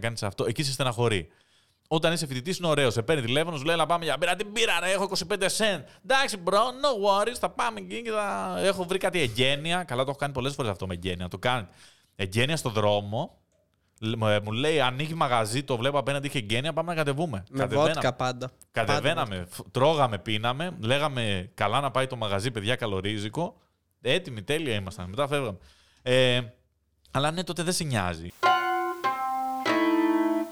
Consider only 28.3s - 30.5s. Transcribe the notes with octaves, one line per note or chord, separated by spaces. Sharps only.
F4 F#5
C4
A3 D#4 E4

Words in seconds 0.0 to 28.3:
κάνεις αυτό, εκεί σε στεναχωρεί. Όταν είσαι φοιτητής είναι ωραίος, σε παίρνει τηλέφωνο, σου λέει να πάμε για μπύρα. Τι μπύρα, ρε, έχω 25 cent. Εντάξει, bro, no worries, θα πάμε εκεί και θα. Έχω βρει κάτι εγγένεια. Καλά, το έχω κάνει πολλές φορές αυτό με εγγένεια. Το κάνει. Εγγένεια στο δρόμο. Λ- μου- Μου λέει, ανοίγει μαγαζί, το βλέπω απέναντι, είχε εγγένεια, πάμε να κατεβούμε. Με Κατεβαίναμε. βότκα πάντα. Κατεβαίναμε, φ- τρώγαμε, πίναμε, λέγαμε καλά να πάει το μαγαζί, παιδιά, καλορίζικο. Έτοιμοι, τέλεια ήμασταν. Μετά φεύγαμε. Ε, αλλά ναι, τότε δεν σε νοιάζει.